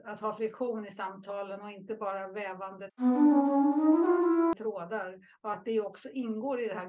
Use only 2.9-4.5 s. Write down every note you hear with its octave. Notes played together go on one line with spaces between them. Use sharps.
B3
D4
C#4
C#4
D4
D4
D#4
E4
F#4
F4
E4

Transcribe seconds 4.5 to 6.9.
trådar. Och att det också ingår i det här